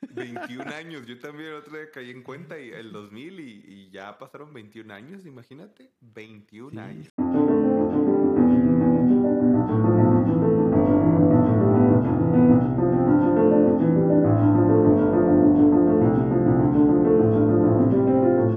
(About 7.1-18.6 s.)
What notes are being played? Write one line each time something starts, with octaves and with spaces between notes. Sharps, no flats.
F2
D3
A3
C4
F2
D3
G3
F2
E2
C3
E3
E2
B2
G3
D4
B2
B1
A2
F3
B1
F2
E3
A3
F2
G1
G2
E3
G1
B1
A2
G3
B3
F1
F2
E3
B3
C2
C3
F3
C4
G2
F3
A3
D4
F2
E3
G3
D4
A1
G2
F3
A3
G1
G2
F3
G1
D2
D3
F3
A3
C2
C3
F3
C2
D2
D3
F3
A3
A1
G2
F3
A1
C3
G3
C4
F4
A2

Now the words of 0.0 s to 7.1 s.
21 años. Yo también el otro día caí en cuenta y el 2000 y, y ya pasaron 21 años, imagínate. 21 Sí, años.